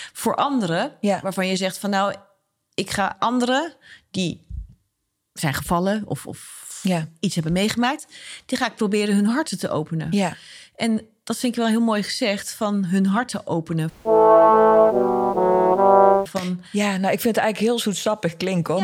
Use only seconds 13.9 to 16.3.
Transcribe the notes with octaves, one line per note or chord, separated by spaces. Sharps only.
A2 E3 A3
A2 E3
B2 G3
A2 E3 F#3
B2 G3